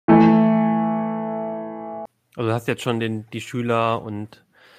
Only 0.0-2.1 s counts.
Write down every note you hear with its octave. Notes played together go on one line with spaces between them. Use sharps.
E3 A3 E4